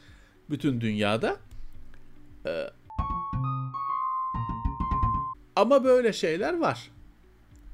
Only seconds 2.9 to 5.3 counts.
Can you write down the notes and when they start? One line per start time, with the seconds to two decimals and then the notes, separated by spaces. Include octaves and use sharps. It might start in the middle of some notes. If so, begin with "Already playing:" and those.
Already playing: A5
2.98 D#3 C#6
3.10 F3
3.33 C3
3.44 D#6
3.74 C#6
3.89 C6
4.34 A#2 A#5
4.49 A2
4.65 C#3
4.80 D#3 C6
4.91 C#3
5.02 A#2
5.14 C#3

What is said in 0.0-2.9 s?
Bütün dünyada. Ee,